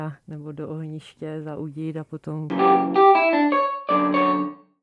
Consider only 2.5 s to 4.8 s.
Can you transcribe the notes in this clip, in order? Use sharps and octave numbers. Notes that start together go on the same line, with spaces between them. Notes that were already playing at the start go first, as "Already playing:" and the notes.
Already playing: F#2 C#3 E3
G4
G4
E4
D4
C#5
F#2 D3 D5
C#5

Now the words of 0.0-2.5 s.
a, nebo do ohniště, zaudit a potom